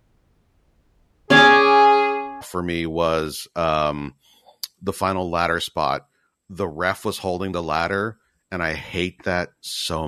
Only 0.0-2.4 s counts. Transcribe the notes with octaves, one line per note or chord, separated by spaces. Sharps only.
C#4 G#4 G#5 D6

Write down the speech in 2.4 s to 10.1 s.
for me was um, the final ladder spot. The ref was holding the ladder, and I hate that so